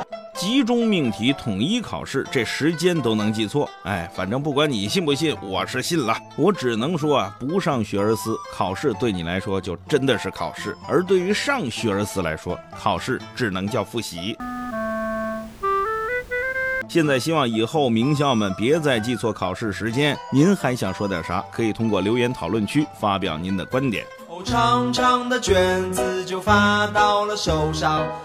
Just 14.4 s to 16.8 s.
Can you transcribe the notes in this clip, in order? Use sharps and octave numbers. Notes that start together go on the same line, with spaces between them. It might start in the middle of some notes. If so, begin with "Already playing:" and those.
Already playing: B3
A3
G4
A4
B4
B4
C5
C5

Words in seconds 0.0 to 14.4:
集中命题统一考试，这时间都能记错。哎，反正不管你信不信，我是信了。我只能说啊，不上学而思，考试对你来说就真的是考试；而对于上学而思来说，考试只能叫复习。